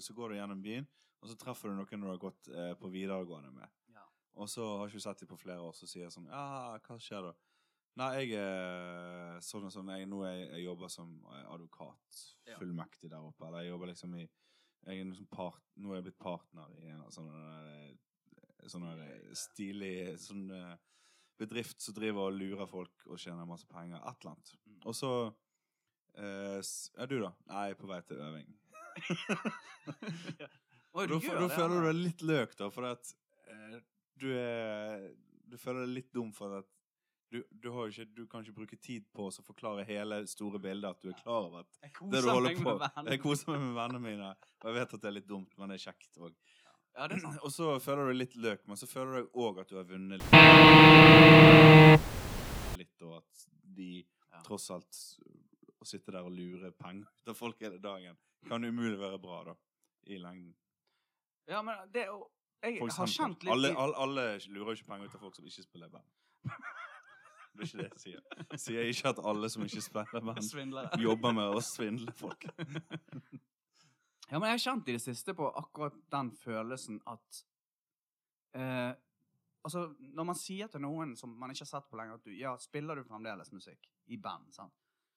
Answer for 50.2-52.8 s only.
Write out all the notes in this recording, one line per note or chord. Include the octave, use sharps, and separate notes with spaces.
D#3 E3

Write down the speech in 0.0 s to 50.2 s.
Så går du gjennom byen, og så treffer du noen du har gått eh, på videregående med. Ja. Og så har ikke du sett dem på flere år, så sier jeg sånn Ja, hva skjer da? Nei, jeg er sånn og sånn. Jeg, nå jeg, jeg jobber som eh, advokat. Fullmektig der oppe. Eller jeg jobber liksom i jeg er liksom part, Nå er jeg blitt partner i en sånn der, sånn stilig sånn eh, bedrift som driver og lurer folk og tjener masse penger. Et eller annet. Mm. Og så eh, Ja, du, da? Nei, jeg er på vei til øving. Oi, Da, da det, føler du deg litt løk, da, for at eh, du er Du føler deg litt dum for at du, du, ikke, du kan ikke bruke tid på å forklare hele store bildet, at du er klar over at det du holder på. Jeg koser meg med vennene mine, og jeg vet at det er litt dumt, men det er kjekt òg. Ja. Og så føler du litt løk, men så føler du òg at du har vunnet